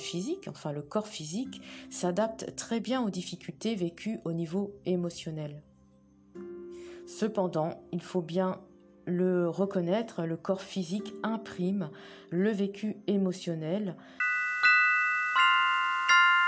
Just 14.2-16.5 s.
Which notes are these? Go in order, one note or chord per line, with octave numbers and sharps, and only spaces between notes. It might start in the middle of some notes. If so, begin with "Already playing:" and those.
Already playing: D#6 F#6 B6 E7
D#6 F#6 B6 E7
C6 F6 A6 C7 F7
C6 F6 A6 C7 F7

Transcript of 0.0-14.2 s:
physique, enfin le corps physique, s'adapte très bien aux difficultés vécues au niveau émotionnel. Cependant, il faut bien le reconnaître, le corps physique imprime le vécu émotionnel